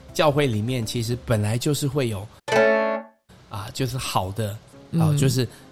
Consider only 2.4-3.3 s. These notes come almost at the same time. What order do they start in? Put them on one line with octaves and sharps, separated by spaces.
D4 A3 C#4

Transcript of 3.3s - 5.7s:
啊，就是好的啊，就是